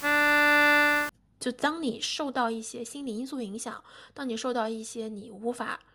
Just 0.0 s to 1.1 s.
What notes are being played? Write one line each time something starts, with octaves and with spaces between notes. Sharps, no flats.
D4